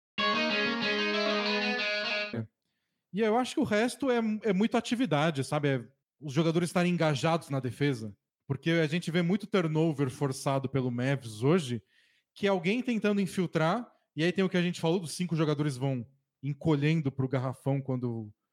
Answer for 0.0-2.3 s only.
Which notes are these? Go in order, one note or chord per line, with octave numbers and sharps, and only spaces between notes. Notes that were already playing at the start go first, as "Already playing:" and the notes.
G#3 C#5
A#3 D#4
G#3 C#4
A#3
G#3 C#4
D#4
E4
C#4
D#4
A#3
B3
B3
G#3
A#3
G#3